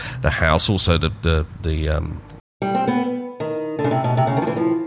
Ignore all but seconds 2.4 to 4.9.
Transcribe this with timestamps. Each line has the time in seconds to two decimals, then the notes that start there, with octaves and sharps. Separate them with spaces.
2.62 G3
2.75 C4
2.88 B3
3.40 D#3
3.79 D3
3.84 C#3
3.91 C3
4.04 B2
4.17 C3
4.27 C#3
4.37 D#3
4.42 F3
4.47 E3
4.56 F3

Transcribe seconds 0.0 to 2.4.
the house. Also, the the the, um,